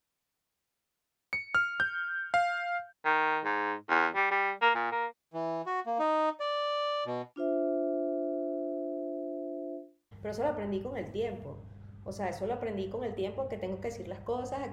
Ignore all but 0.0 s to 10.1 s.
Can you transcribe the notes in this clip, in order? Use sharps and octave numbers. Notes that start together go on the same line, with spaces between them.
C#7
F6
G6
F5
D#3
G#2
E2
G3
G3
A#3
A#2
A#3
E3
F#4
A#3
D#4
D5
B2
D4 F4 C5 E5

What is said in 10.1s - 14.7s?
Pero eso lo aprendí con el tiempo. O sea, eso lo aprendí con el tiempo, que tengo que decir las cosas, a